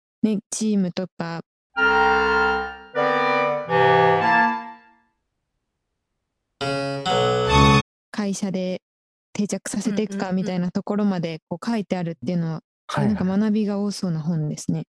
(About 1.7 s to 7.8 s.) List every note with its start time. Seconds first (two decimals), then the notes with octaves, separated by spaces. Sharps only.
1.77 C2 C4 A4 G5 A#5 F6
2.95 D3 B3 C4 A#4 B4 D5
3.68 G#2 C3 E3
4.20 A#3 E4 A5
6.61 C#3
7.06 B1 F#3
7.48 C#2 A5 C#6 D#6